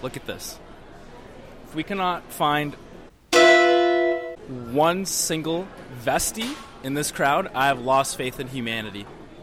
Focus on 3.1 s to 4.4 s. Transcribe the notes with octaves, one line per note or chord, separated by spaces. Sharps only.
F4 B4 E5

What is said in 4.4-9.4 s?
one single vestie in this crowd, I have lost faith in humanity.